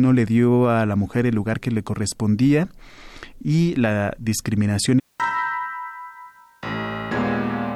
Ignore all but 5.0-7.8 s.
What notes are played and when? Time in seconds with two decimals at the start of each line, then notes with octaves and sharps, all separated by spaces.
5.20 A#5 B5 E6 G6 A#6 B6
6.63 A1
7.11 D#2 A#2 G#3 B3 G#6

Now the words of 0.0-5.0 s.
no le dio a la mujer el lugar que le correspondía y la discriminación